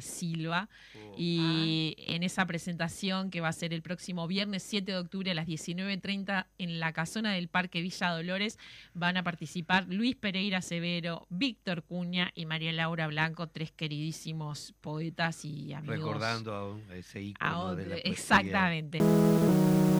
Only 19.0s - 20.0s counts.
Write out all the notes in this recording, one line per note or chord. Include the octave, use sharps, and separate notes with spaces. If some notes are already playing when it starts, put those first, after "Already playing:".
Already playing: E3 G#3
G#3
D#3 F#3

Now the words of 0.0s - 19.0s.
Silva. Oh. Y en esa presentación que va a ser el próximo viernes 7 de octubre a las 19.30 en la casona del Parque Villa Dolores van a participar Luis Pereira Severo, Víctor Cuña y María Laura Blanco, tres queridísimos poetas y amigos. Recordando a ese ícono de la Exactamente.